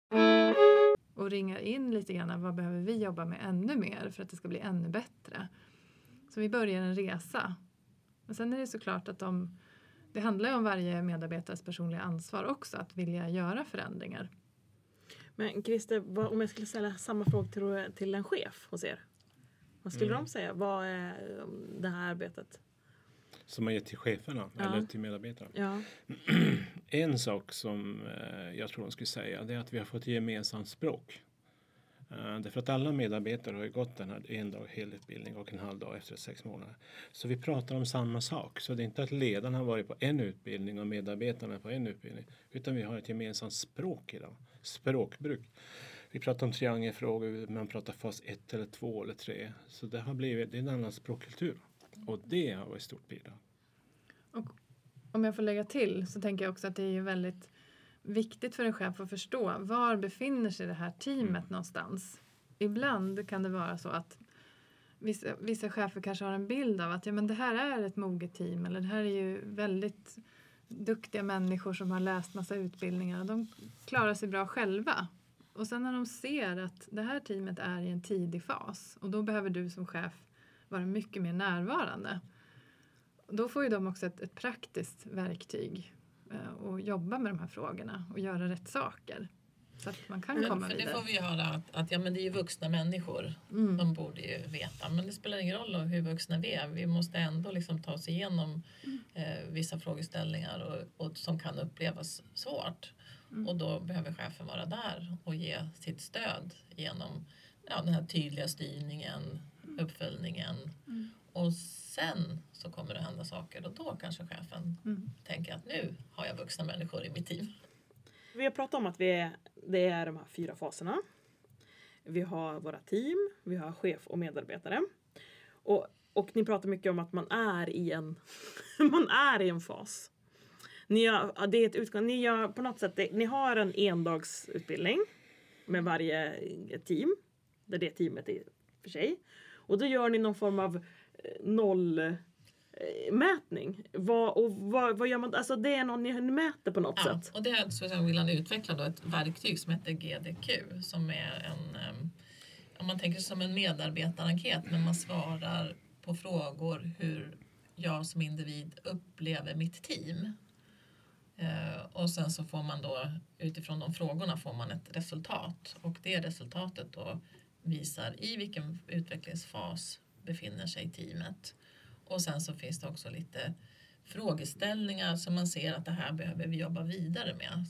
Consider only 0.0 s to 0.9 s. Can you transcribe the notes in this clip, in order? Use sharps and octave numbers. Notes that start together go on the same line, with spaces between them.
A3 E4
G#4 C#5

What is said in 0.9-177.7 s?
och ringar in lite grann vad behöver vi jobba med ännu mer för att det ska bli ännu bättre. Så vi börjar en resa. Men sen är det såklart att de, det handlar ju om varje medarbetares personliga ansvar också att vilja göra förändringar. Men Christer, om jag skulle ställa samma fråga till, till en chef hos er? Vad skulle mm. de säga? Vad är um, det här arbetet? Som man ger till cheferna ja. eller till medarbetarna? Ja. en sak som eh, jag tror de skulle säga det är att vi har fått gemensamt språk. Eh, därför att alla medarbetare har ju gått den här en dag helutbildning och en halv dag efter sex månader. Så vi pratar om samma sak. Så det är inte att ledarna har varit på en utbildning och medarbetarna på en utbildning. Utan vi har ett gemensamt språk idag. Språkbruk. Vi pratar om triangelfrågor, man pratar fas 1 eller 2 eller 3. Så det har blivit det är en annan språkkultur. Och det har varit ett stort bidrag. Och om jag får lägga till så tänker jag också att det är väldigt viktigt för en chef att förstå var befinner sig det här teamet mm. någonstans. Ibland kan det vara så att vissa, vissa chefer kanske har en bild av att ja, men det här är ett moget team eller det här är ju väldigt duktiga människor som har läst massa utbildningar och de klarar sig bra själva. Och sen när de ser att det här teamet är i en tidig fas och då behöver du som chef vara mycket mer närvarande. Då får ju de också ett, ett praktiskt verktyg och jobba med de här frågorna och göra rätt saker. Så att man kan men, komma för vidare. Det får vi ju höra att, att ja, men det är ju vuxna människor. Mm. De borde ju veta. Men det spelar ingen roll hur vuxna vi är. Vi måste ändå liksom ta oss igenom mm. eh, vissa frågeställningar och, och, som kan upplevas svårt. Mm. Och då behöver chefen vara där och ge sitt stöd genom ja, den här tydliga styrningen, uppföljningen. Mm. Och sen så kommer det hända saker och då kanske chefen mm. tänker att nu har jag vuxna människor i mitt team. Vi har pratat om att vi är, det är de här fyra faserna. Vi har våra team, vi har chef och medarbetare. Och, och ni pratar mycket om att man är i en, man är i en fas. Ni, har, det är ett utgång, ni, gör, på något sätt, ni har en endagsutbildning med varje team. Där det teamet är för sig. Och då gör ni någon form av eh, noll mätning. Vad, och vad, vad gör man? Alltså det är någon ni mäter på något Ja, sätt. och det så så vill han utveckla då ett verktyg som heter GDQ som är en, om man tänker sig som en medarbetarenkät men man svarar på frågor hur jag som individ upplever mitt team. Eh, och sen så får man då utifrån de frågorna får man ett resultat och det resultatet då visar i vilken utvecklingsfas befinner sig teamet. Och sen så finns det också lite frågeställningar som man ser att det här behöver vi jobba vidare med.